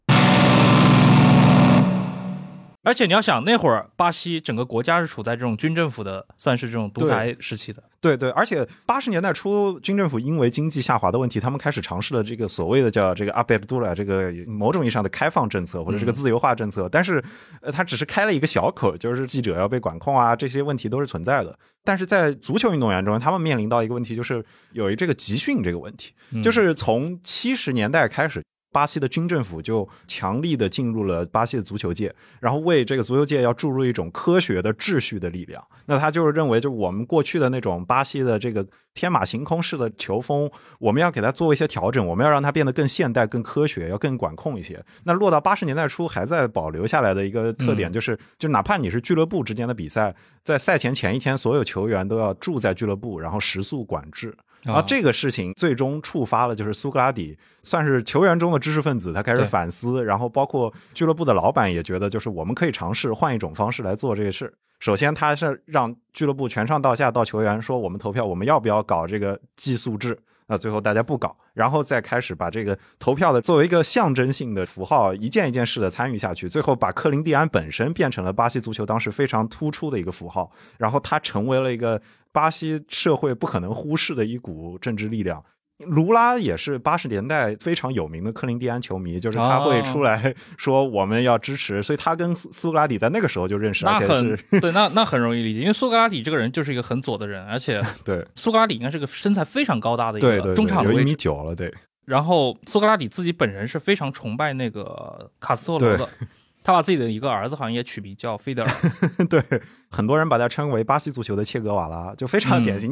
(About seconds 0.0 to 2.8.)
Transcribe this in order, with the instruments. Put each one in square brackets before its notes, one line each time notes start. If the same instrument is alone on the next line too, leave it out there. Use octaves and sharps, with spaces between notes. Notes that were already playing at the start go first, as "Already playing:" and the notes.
[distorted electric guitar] B1 D3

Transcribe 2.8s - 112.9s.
而且你要想，那会儿巴西整个国家是处在这种军政府的，算是这种独裁时期的。对对，而且八十年代初，军政府因为经济下滑的问题，他们开始尝试了这个所谓的叫这个阿贝杜拉这个某种意义上的开放政策或者这个自由化政策，但是呃，他只是开了一个小口，就是记者要被管控啊，这些问题都是存在的。但是在足球运动员中，他们面临到一个问题，就是有一这个集训这个问题，就是从七十年代开始。巴西的军政府就强力的进入了巴西的足球界，然后为这个足球界要注入一种科学的秩序的力量。那他就是认为，就我们过去的那种巴西的这个天马行空式的球风，我们要给它做一些调整，我们要让它变得更现代、更科学，要更管控一些。那落到八十年代初还在保留下来的一个特点，就是就哪怕你是俱乐部之间的比赛，在赛前前一天，所有球员都要住在俱乐部，然后食宿管制。然后这个事情最终触发了，就是苏格拉底算是球员中的知识分子，他开始反思，然后包括俱乐部的老板也觉得，就是我们可以尝试换一种方式来做这个事。首先，他是让俱乐部全上到下到球员说，我们投票，我们要不要搞这个寄宿制？那最后大家不搞，然后再开始把这个投票的作为一个象征性的符号，一件一件事的参与下去，最后把克林蒂安本身变成了巴西足球当时非常突出的一个符号，然后他成为了一个巴西社会不可能忽视的一股政治力量。卢拉也是八十年代非常有名的克林蒂安球迷，就是他会出来说我们要支持，所以他跟苏苏格拉底在那个时候就认识，那且很对，那那很容易理解，因为苏格拉底这个人就是一个很左的人，而且 对苏格拉底应该是个身材非常高大的一个中场有一米九了，对。然后苏格拉底自己本人是非常崇拜那个卡斯特罗的。他把自己的一个儿子好像也取名叫费德尔，对，很多人把他称为巴西足球的切格瓦拉，就非常典型。